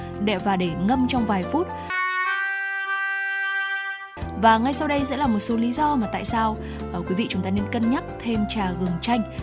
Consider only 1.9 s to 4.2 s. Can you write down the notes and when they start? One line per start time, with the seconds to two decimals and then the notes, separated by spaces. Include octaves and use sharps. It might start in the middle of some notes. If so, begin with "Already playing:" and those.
Already playing: F#4
2.26 G4
2.86 G4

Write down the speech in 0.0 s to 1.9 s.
để và để ngâm trong vài phút.